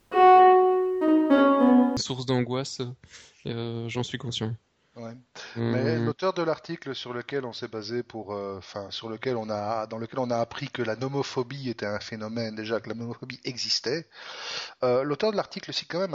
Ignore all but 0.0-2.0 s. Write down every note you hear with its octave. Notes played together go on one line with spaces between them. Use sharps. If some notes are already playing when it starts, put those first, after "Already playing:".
F#4
D#4
C#4
B3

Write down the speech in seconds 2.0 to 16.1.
source d'angoisse. J'en suis conscient. Ouais. Mais l'auteur de l'article sur lequel on s'est basé pour, euh, enfin, sur lequel on a, dans lequel on a appris que la nomophobie était un phénomène déjà, que la nomophobie existait. Euh, l'auteur de l'article cite quand même